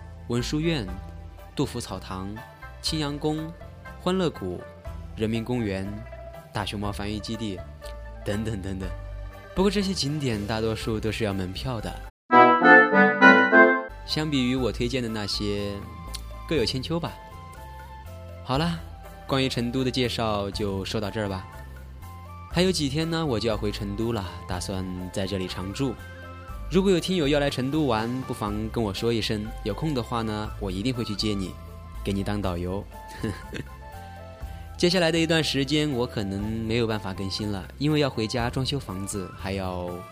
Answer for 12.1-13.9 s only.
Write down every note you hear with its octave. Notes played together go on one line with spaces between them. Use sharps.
B2 B3 E4
F3 B3 D4 A4 C5
D3 G3 B3
A2 G3 C4 F4 B4
A3 C4 F4 C5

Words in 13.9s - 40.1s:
相比于我推荐的那些，各有千秋吧。好了，关于成都的介绍就说到这儿吧。还有几天呢，我就要回成都了，打算在这里常住。如果有听友要来成都玩，不妨跟我说一声，有空的话呢，我一定会去接你，给你当导游。接下来的一段时间，我可能没有办法更新了，因为要回家装修房子，还要